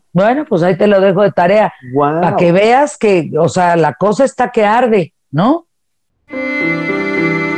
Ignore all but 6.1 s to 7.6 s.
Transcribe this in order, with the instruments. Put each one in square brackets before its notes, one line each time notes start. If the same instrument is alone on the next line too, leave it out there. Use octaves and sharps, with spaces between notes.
[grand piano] C4 [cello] D4
[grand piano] E3
G3
E3